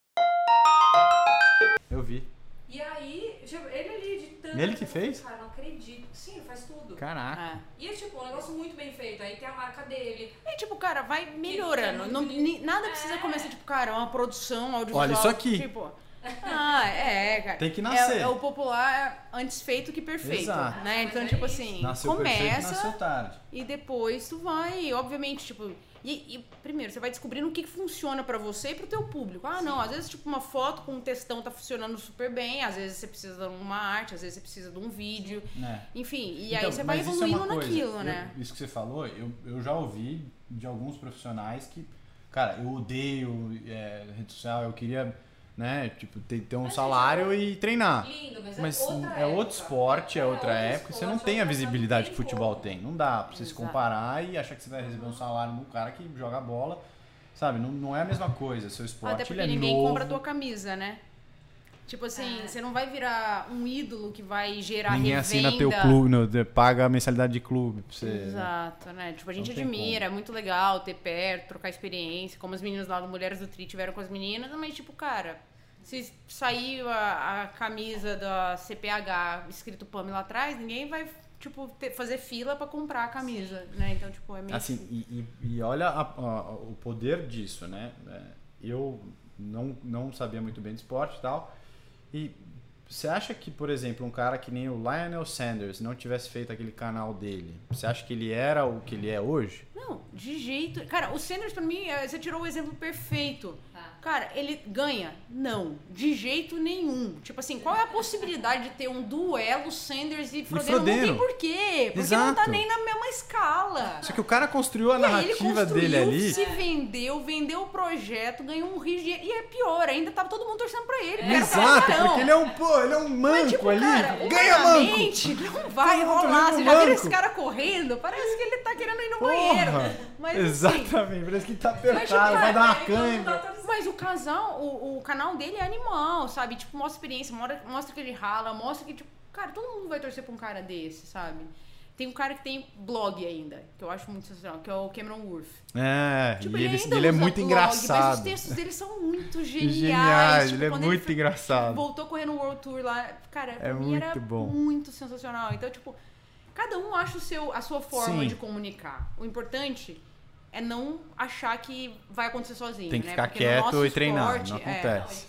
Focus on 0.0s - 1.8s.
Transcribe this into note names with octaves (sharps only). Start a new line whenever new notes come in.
F5
A#5
D#6
C6
F5
E6
G#5
G6
A4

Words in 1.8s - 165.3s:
Eu vi. E aí, tipo, ele ali editando. Ele que fez? Cara, não acredito. Sim, ele faz tudo. Caraca. É. E é tipo um negócio muito bem feito. Aí tem a marca dele. E tipo, cara, vai melhorando. muito Não, nada precisa É. começar, tipo, cara, uma produção audiovisual. Olha isso aqui. Tipo. Ah, é, cara. Tem que nascer. É, é o popular antes feito que perfeito. Exato. Né? Então, é tipo assim, Nasceu perfeito, começa nasceu tarde. e depois tu vai, obviamente, tipo. E, e, primeiro, você vai descobrindo o que, que funciona pra você e pro teu público. Ah, não, às vezes, tipo, uma foto com um textão tá funcionando super bem, às vezes você precisa de uma arte, às vezes você precisa de um vídeo. É. Enfim, e Então, aí você vai é evoluindo coisa. naquilo, Eu- né? Isso que você falou, eu, eu já ouvi de alguns profissionais que, cara, eu odeio é, rede social, eu queria, né, tipo, ter, ter um Mas, salário e treinar. Lindo, mas, Mas é outra é outro esporte, é outra outro época, você não esporte, tem a visibilidade que tem futebol como. tem. Não dá pra você se Exato. comparar e achar que você vai receber um salário de um cara que joga bola. Sabe, não, não é a mesma coisa. Seu esporte Até ele porque é ninguém novo. compra a tua camisa, né? Tipo assim, É. você não vai virar um ídolo que vai gerar Ninguém revenda. assina teu clube, não, paga a mensalidade de clube pra você. Exato, né? Tipo, a gente Não admira, como. é muito legal ter perto, trocar experiência, como as meninas lá do Mulheres do Tri tiveram com as meninas, mas tipo, cara, se sair a, a camisa da CPH escrito PAMI lá atrás, ninguém vai, tipo, ter- fazer fila pra comprar a camisa, né? Então, tipo, é meio Assim, e, e- e olha a- a- o poder disso, né? É, Eu não, não sabia muito bem de esporte e tal. E Você acha que, por exemplo, um cara que nem o Lionel Sanders não tivesse feito aquele canal dele, você acha que ele era o que ele é hoje? Não, de jeito. Cara, o Sanders pra mim, é, você tirou o exemplo perfeito. Tá. Cara, ele ganha? Não, de jeito nenhum. Tipo assim, qual é a possibilidade de ter um duelo Sanders e Frodeno? Não Frodeno. tem porquê. Porque Exato. não tá nem na mesma escala. Só que o cara construiu a E aí ele narrativa construiu, dele ali. se vendeu, vendeu o projeto, ganhou um rio de dinheiro. E é pior, ainda tava todo mundo torcendo pra ele. cara Exato, porque ele é um, pô, ele é um manco Mas, tipo, ali. cara, Ganha manco! não vai Todo rolar. Você já viu esse cara correndo? Parece que ele tá querendo ir no Porra! banheiro. Mas, assim, Exatamente, parece que tá apertado, Mas, tipo, vai dar uma tá cãibra. torcendo. Mas o casal, o, o canal dele é animal, sabe? Tipo, mostra experiência, mostra, mostra que ele rala, mostra que, tipo, cara, todo mundo vai torcer pra um cara desse, sabe? Tem um cara que tem blog ainda, que eu acho muito sensacional, que é o Cameron Worth. É, Tipo, e ele, ainda ele é usa muito blog, Mas engraçado. os textos dele são muito geniais. Geniais, tipo, ele é quando muito foi- engraçado. Voltou correndo o World Tour lá. Cara, pra É mim era muito bom. muito sensacional. Então, tipo, cada um acha o seu, a sua forma Sim. de comunicar. O importante é não achar que vai acontecer sozinho. Tem que né? ficar Porque no quieto nosso e treinar, esporte, não é, acontece.